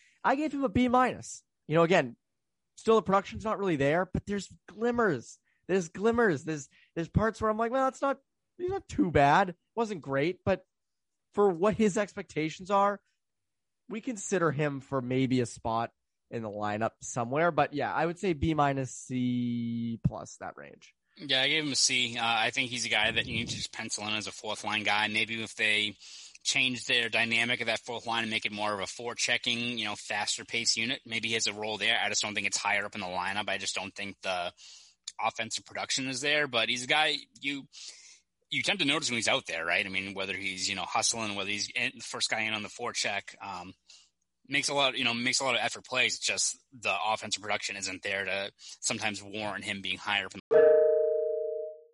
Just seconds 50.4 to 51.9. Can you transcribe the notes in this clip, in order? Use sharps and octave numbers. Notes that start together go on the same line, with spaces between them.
A4 A#4 D#5